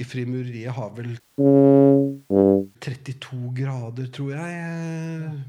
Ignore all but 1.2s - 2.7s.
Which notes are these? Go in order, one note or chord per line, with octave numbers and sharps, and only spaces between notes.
C#3
G2